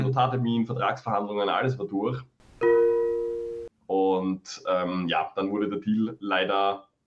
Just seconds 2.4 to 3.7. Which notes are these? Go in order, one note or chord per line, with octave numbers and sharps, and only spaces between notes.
F4 A#4